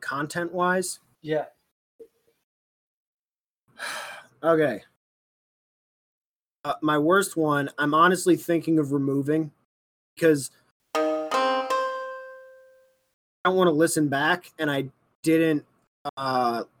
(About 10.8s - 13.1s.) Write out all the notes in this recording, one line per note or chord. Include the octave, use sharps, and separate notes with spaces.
D#3
C#3 C4
C5